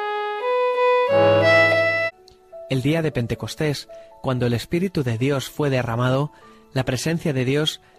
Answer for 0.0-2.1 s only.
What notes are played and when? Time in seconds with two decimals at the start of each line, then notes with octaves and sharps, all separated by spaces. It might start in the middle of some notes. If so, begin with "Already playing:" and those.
Already playing: G#4
0.43 B4
0.76 B4
1.09 G#2 E3 G#3 C#5
1.42 E5
1.76 E5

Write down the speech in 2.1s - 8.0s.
El día de Pentecostés, cuando el Espíritu de Dios fue derramado, la presencia de Dios